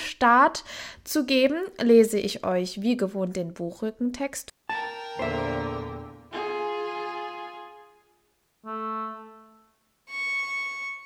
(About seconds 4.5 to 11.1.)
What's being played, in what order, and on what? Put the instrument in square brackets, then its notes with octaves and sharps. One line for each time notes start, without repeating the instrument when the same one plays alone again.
[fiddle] A#4 G5 [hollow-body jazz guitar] A5
[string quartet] E2 A#2 D3 [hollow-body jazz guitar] C5 E5
[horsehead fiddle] F4 G#4
[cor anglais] A3
[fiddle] C#6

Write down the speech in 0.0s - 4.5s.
Start zu geben, lese ich euch wie gewohnt den Buchrückentext